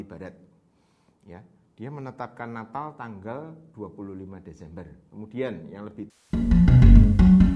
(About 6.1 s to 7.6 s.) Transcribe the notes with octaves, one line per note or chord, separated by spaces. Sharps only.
F#1
F3
B2
F#1
G#2
F#3
C#4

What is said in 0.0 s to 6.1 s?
Barat. Ya, dia menetapkan Natal tanggal 25 Desember. Kemudian yang lebih